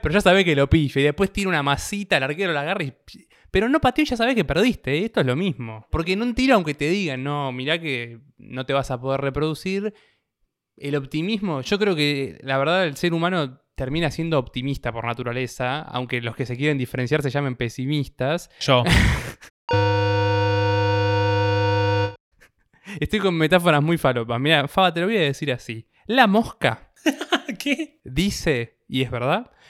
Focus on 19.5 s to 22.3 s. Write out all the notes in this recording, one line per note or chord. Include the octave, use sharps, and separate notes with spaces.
G#2 B4 A#5